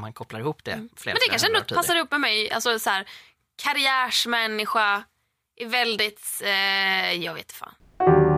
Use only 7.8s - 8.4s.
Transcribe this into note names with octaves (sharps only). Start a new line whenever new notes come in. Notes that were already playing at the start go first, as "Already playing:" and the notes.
F#4
D#2 D3 F#3 G4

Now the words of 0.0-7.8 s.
man kopplar ihop det. Mm. Men det flera kanske ändå år passar ihop med mig. Alltså så här, karriärsmänniska, är väldigt, eh, jag vet fan.